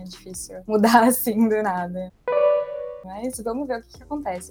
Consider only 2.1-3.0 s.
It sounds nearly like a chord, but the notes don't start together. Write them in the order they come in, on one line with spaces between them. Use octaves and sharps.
B4 D5 C#5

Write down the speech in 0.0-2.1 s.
É difícil mudar assim do nada.